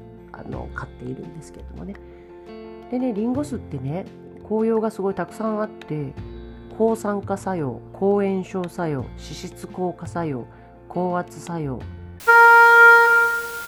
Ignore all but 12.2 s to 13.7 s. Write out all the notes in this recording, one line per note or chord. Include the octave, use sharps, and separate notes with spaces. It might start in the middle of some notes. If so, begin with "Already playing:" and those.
A#4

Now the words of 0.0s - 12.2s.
あの買っているんですけれどもね。でねリンゴ酢ってね紅葉がすごいたくさんあって抗酸化作用抗炎症作用脂質硬化作用高圧作用